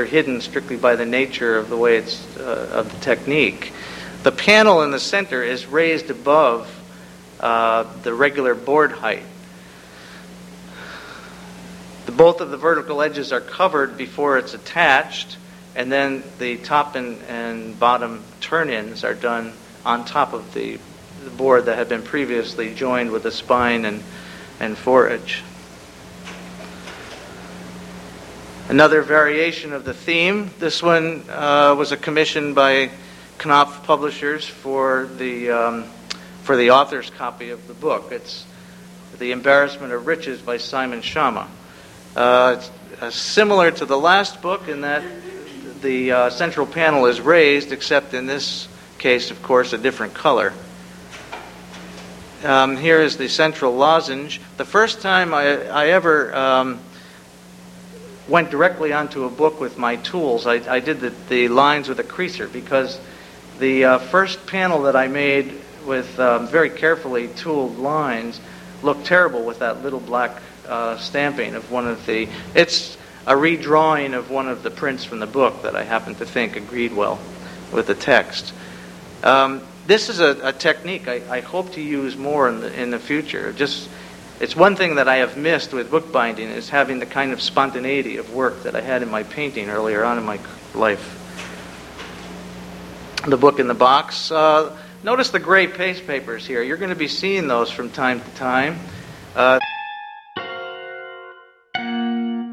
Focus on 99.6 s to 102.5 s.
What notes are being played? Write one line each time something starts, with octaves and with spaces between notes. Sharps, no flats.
G#5 A5
F#4 A#4 C5 F5
A#3 F4 F#5